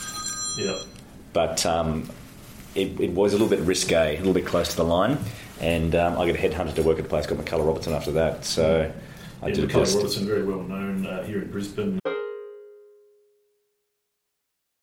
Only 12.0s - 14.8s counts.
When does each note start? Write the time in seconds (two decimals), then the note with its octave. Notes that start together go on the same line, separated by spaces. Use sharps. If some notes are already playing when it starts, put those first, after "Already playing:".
12.05 G#4 A#4 C5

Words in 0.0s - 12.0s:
Yeah. but um, it, it was a little bit risque, a little bit close to the line. And um, I got headhunted to work at a place called McCullough Robertson after that. So I yeah, did a McCullough of- Robertson, very well known uh, here in Brisbane.